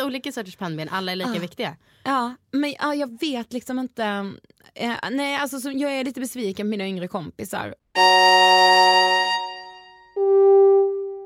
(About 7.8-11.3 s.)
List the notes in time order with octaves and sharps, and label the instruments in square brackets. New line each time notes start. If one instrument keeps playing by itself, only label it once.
[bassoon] F#3 [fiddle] A#5
[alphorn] G4